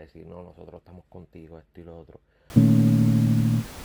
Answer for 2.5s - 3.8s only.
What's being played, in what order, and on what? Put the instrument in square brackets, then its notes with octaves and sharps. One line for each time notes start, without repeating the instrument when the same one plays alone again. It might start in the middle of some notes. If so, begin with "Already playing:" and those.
[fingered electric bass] A#2 D#3 A3 C#4